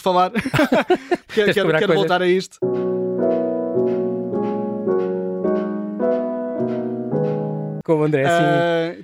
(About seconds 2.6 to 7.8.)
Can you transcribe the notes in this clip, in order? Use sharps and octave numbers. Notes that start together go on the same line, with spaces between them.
B2 F#3 C#4
B3 E4 A#4 C#5 E5
B2 F#3 A#3 C#4 F#4
A#2 G#3 C#4 G#4
F#3 C#4 F#4 A#4 C#5
G#3 D#4 F#4
B3 F#4 B4 E5
B2 A#3 D#4
D#3 G#3 C#4 G#4 B4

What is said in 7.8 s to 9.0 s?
Com o André, uh, sim.